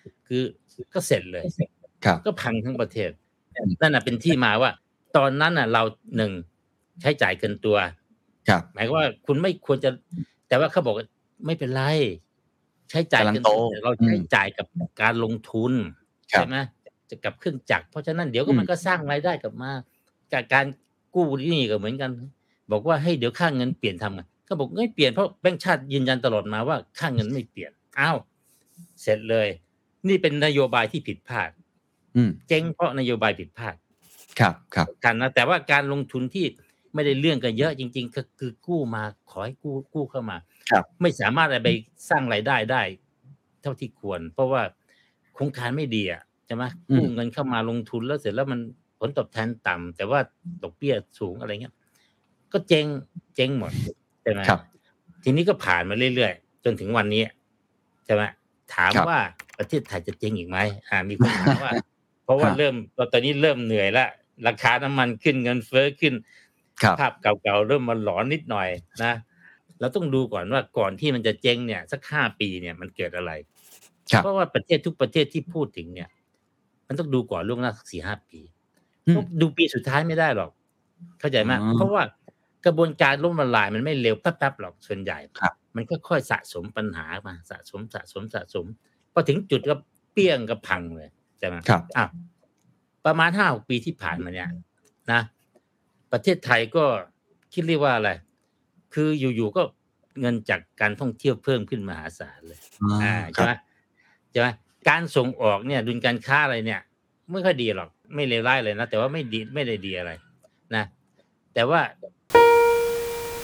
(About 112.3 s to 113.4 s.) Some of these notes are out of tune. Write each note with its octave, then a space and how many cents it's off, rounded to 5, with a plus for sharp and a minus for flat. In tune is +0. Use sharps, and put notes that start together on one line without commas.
A#4 +10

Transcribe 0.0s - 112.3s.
คือก็เสร็จเลยครับก็พังทั้งประเทศนั่นน่ะเป็นที่มาว่าตอนนั้นน่ะ เราหนึ่งใช้จ่ายเกินตัวครับหมายความว่าคุณไม่ควรจะแต่ว่าเขาบอกว่าไม่เป็นไรใช้จ่ายเกินตัวกำลังโตแต่เราใช้จ่ายกับการลงทุนครับใช่ไหมจะกับเครื่องจักรเพราะฉะนั้นเดี๋ยวก็อืมมันก็สร้างรายได้กลับมากับการกู้หนี่ก็เหมือนกันบอกว่าให้เดี๋ยวค่าเงินเปลี่ยนทำไง เขาบอกไม่เปลี่ยนเพราะแบงก์ชาติยืนยันตลอดมาว่าค่าเงินไม่เปลี่ยนอ้าวเสร็จเลยนี่เป็นนโยบายที่ผิดพลาดอืมเจ๊งเพราะนโยบายผิดพลาดครับครับกันนะแต่ว่าการลงทุนที่ไม่ได้เรื่องกันเยอะจริง ๆ ก็คือกู้มาขอให้กู้กู้เข้ามาครับ ไม่สามารถเอาไปสร้างรายได้ได้เท่าที่ควร เพราะว่าโครงการไม่ดีอะใช่ไหมกู้เงินเข้ามาลงทุนแล้วเสร็จแล้วมันผลตอบแทนต่ำแต่ว่าดอกเบี้ยสูงอะไรเงี้ยก็เจ๊งเจ๊งหมดใช่ไหมครับทีนี้ก็ผ่านมาเรื่อยๆ จนถึงวันนี้ใช่ไหมถามครับว่าประเทศไทยจะเจ๊งอีกไหมอ่า มีคนถามว่าเพราะว่าครับเริ่มตอนนี้เริ่มเหนื่อยละราคาน้ำมันขึ้นเงินเฟ้อขึ้นครับภาพเก่าๆเริ่มมาหลอนนิดหน่อยนะเราต้องดูก่อนว่าก่อนที่มันจะเจ๊งเนี่ย สักห้าปีเนี่ยมันเกิดอะไรครับเพราะว่าประเทศทุกประเทศที่พูดถึงเนี่ยมันต้องดูก่อนล่วงหน้าสักสี่ห้าปีอืมดูปีสุดท้ายไม่ได้หรอกเข้าใจไหมอ๋อเพราะว่ากระบวนการล้มละลายมันไม่เร็วแป๊บๆหรอกส่วนใหญ่ครับมันค่อยๆสะสมปัญหามาสะสมสะสมสะสมพอถึงจุดก็เปี้ยงก็พังเลยใช่ไหมครับอะประมาณห้าหกปีที่ผ่านมาเนี่ยนะประเทศไทยก็คิดเรียกว่าอะไรคืออยู่ๆก็เงินจากการท่องเที่ยวเพิ่มขึ้นมหาศาลเลยอ่าครัใช่บไหมใช่ไหมการส่งออกเนี่ย ดุลการค้าอะไรเนี่ยไม่ค่อยดีหรอก ไม่เลวร้ายเลยนะแต่ว่าไม่ดีไม่ได้ดีอะไรนะแต่ว่า